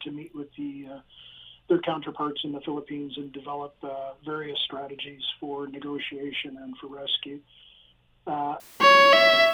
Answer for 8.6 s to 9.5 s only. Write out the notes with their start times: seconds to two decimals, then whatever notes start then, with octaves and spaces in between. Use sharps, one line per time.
8.81 C#5
9.13 E5